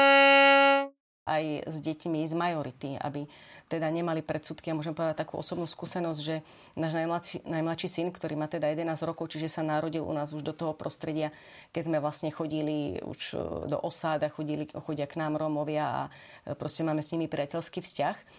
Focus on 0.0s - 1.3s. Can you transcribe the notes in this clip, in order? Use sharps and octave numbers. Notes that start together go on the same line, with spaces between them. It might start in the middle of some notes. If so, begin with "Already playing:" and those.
Already playing: C#4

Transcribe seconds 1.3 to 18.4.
aj s deťmi z majority, aby teda nemali predsudky. A môžem povedať takú osobnú skúsenosť, že náš najmladší, najmladší syn, ktorý má teda 11 rokov, čiže sa narodil u nás už do toho prostredia, keď sme vlastne chodili už e, do osád a chodili, chodia k nám Rómovia a proste máme s nimi priateľský vzťah